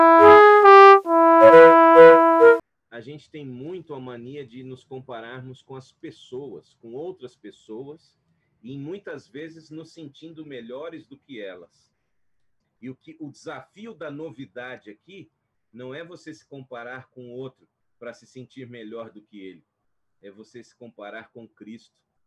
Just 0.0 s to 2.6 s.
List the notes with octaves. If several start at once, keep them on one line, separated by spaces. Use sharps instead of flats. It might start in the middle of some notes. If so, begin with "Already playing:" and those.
Already playing: E4
G#4
G4
E4
C#5
B4
B4
A#4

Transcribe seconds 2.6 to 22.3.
a gente tem muito a mania de nos compararmos com as pessoas, com outras pessoas, e muitas vezes nos sentindo melhores do que elas. E o que o desafio da novidade aqui não é você se comparar com outro para se sentir melhor do que ele é você se comparar com Cristo,